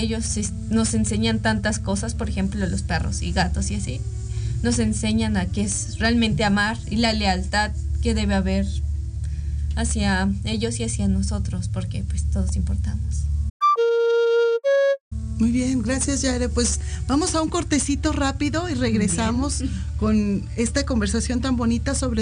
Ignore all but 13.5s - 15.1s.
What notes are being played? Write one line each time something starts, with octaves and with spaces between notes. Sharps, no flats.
D6
A#4
C#5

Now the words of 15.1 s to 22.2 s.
Muy bien, gracias Yare. Pues vamos a un cortecito rápido y regresamos con esta conversación tan bonita sobre